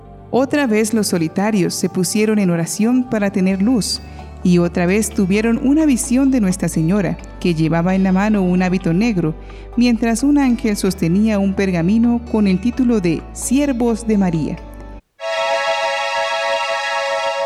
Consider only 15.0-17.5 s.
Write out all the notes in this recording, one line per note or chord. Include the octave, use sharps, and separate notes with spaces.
C#5 E5 G#5 A#5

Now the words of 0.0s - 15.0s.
Otra vez los solitarios se pusieron en oración para tener luz y otra vez tuvieron una visión de Nuestra Señora, que llevaba en la mano un hábito negro, mientras un ángel sostenía un pergamino con el título de Siervos de María.